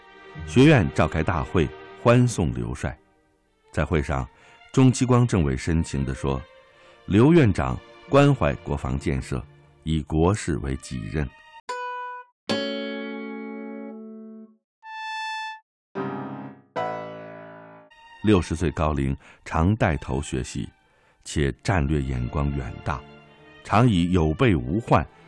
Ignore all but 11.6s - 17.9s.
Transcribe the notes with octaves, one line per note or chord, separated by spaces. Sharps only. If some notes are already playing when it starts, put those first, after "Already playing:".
B4
A3 C#4 F#4
A5
C#2 G#2 C3 G3
A1 B4 E5 F#5 B5 E6